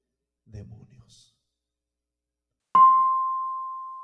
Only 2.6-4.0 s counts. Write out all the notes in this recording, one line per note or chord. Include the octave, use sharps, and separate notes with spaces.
C6